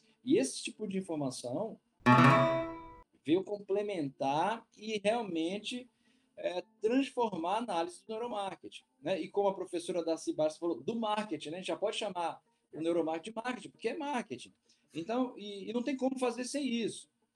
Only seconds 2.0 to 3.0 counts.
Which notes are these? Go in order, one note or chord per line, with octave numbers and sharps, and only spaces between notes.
B2
A3
E3
C#3
E4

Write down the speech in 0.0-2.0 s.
E esse tipo de informação